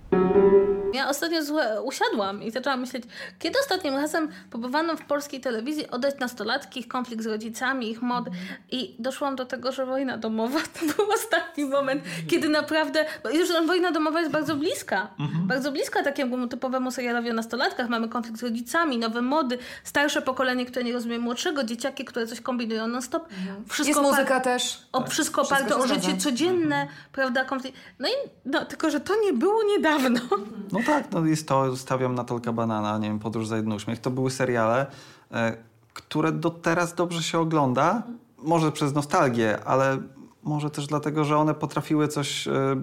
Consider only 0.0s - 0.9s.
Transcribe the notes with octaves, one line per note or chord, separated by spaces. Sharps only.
F#3
G3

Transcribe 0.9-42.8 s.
Ja ostatnio złe, usiadłam i zaczęłam myśleć, kiedy ostatnim razem próbowano w polskiej telewizji oddać nastolatki, ich konflikt z rodzicami, ich mod i doszłam do tego, że wojna domowa to był ostatni moment, kiedy naprawdę, bo już ta wojna domowa jest bardzo bliska, bardzo bliska takiemu typowemu serialowi o nastolatkach. Mamy konflikt z rodzicami, nowe mody, starsze pokolenie, które nie rozumie młodszego, dzieciaki, które coś kombinują non-stop. Wszystko Jest muzyka też. o wszystko Wszystko oparte o życie zgadza. codzienne, prawda, konflikt. No i no, tylko, że to nie było niedawno. No tak, no jest to, stawiam na Tolka Banana, nie wiem, Podróż za jeden uśmiech. To były seriale, e, które do teraz dobrze się ogląda. Może przez nostalgię, ale może też dlatego, że one potrafiły coś e,